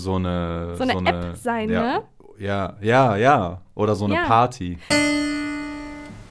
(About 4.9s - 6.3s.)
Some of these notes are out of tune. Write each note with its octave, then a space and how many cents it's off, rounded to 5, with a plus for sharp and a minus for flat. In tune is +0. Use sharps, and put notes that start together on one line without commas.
D4 +0 D#5 +0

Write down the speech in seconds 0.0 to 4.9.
so eine. So eine App sein, ja, ne? Ja, ja, ja. Oder so eine Ja. Party.